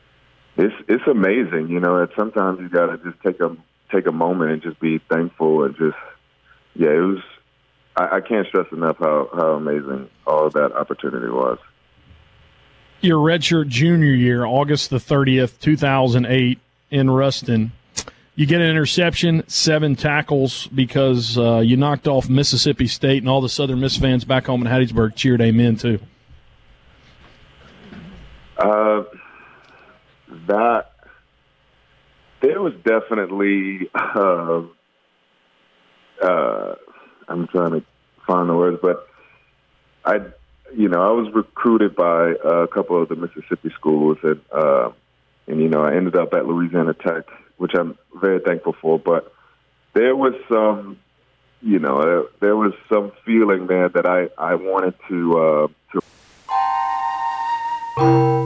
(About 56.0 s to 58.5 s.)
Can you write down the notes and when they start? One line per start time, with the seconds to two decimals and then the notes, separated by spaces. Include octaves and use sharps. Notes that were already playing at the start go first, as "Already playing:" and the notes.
56.49 G5 A5 A#5 C6
57.97 C3 E4 A#4 G5 B5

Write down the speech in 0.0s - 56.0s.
it's it's amazing. You know, that sometimes you got to just take a take a moment and just be thankful and just yeah, it was I, I can't stress enough how, how amazing all of that opportunity was. Your redshirt junior year, August the 30th, 2008, in Ruston. You get an interception, seven tackles because uh, you knocked off Mississippi State, and all the Southern Miss fans back home in Hattiesburg cheered amen too. Uh, that there was definitely uh, uh, I'm trying to find the words, but I, you know, I was recruited by a couple of the Mississippi schools, and uh, and you know, I ended up at Louisiana Tech, which I'm very thankful for. But there was some, you know, there, there was some feeling there that I I wanted to uh, to